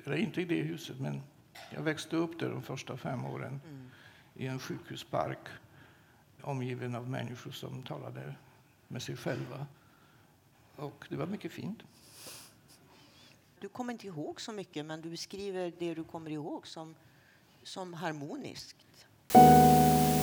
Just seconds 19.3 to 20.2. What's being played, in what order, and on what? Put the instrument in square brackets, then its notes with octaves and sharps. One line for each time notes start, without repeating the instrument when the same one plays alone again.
[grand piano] D#2 D#3 G#3 B3 F#5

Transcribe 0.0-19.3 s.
Eller inte i det huset, men jag växte upp där de första fem åren mm. i en sjukhuspark omgiven av människor som talade med sig själva. Och det var mycket fint. Du kommer inte ihåg så mycket, men du beskriver det du kommer ihåg som, som harmoniskt.